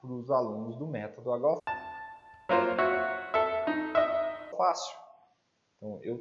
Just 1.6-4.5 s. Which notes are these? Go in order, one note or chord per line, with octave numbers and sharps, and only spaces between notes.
A5
F#3 A#3 F4 C5
F#4 C#5 E5
A4 E5
D#4
D#5 E5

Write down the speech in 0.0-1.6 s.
para os alunos do método HO